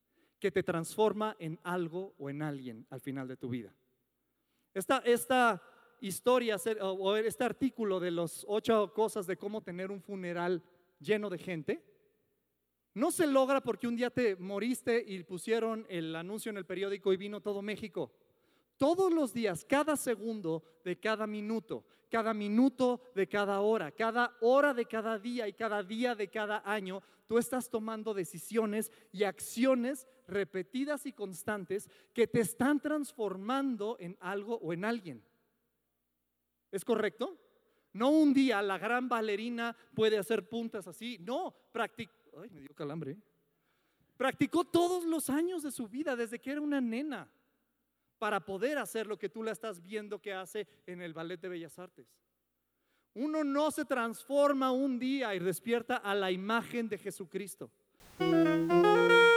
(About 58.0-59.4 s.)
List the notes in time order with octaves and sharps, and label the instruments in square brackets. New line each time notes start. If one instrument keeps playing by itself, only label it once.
[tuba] E3 [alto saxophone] F#4
[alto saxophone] E4
D#4
[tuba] F3 [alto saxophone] F4
[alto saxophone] G#4
A#4
A#4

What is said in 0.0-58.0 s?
que te transforma en algo o en alguien al final de tu vida. Esta, esta historia o este artículo de los ocho cosas de cómo tener un funeral lleno de gente, no se logra porque un día te moriste y pusieron el anuncio en el periódico y vino todo México. Todos los días, cada segundo de cada minuto, cada minuto de cada hora, cada hora de cada día y cada día de cada año, tú estás tomando decisiones y acciones repetidas y constantes que te están transformando en algo o en alguien. ¿Es correcto? No un día la gran bailarina puede hacer puntas así. No, practicó. Ay, me dio calambre. Practicó todos los años de su vida, desde que era una nena para poder hacer lo que tú la estás viendo que hace en el Ballet de Bellas Artes. Uno no se transforma un día y despierta a la imagen de Jesucristo.